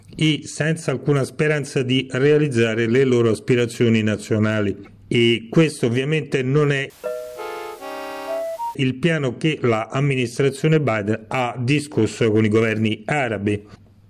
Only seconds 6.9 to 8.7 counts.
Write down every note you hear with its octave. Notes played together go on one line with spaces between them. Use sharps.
B4 D#5
F4 G#4 A4
C#4 D#4 G4
E5
A#5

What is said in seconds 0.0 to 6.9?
e senza alcuna speranza di realizzare le loro aspirazioni nazionali e questo ovviamente non è